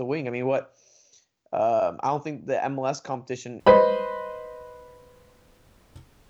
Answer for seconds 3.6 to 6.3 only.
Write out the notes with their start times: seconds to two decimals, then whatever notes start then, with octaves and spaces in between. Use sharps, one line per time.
3.67 B4 C5 D#5 B5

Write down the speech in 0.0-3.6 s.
wing. I mean, what? Um, I don't think the MLS competition